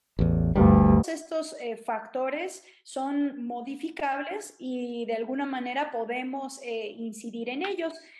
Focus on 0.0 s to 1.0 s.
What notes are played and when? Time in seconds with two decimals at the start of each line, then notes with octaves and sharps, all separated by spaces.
0.19 A1 E2
0.55 G1 D2 G2 G3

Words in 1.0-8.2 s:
estos factores son modificables y de alguna manera podemos incidir en ellos.